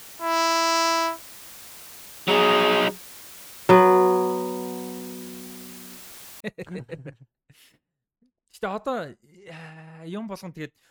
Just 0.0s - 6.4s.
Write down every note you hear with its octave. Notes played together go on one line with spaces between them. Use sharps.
E4
F#3 D#4 G#4
F#3 B3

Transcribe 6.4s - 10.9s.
Гэтэ одоо юм болгон тэгээд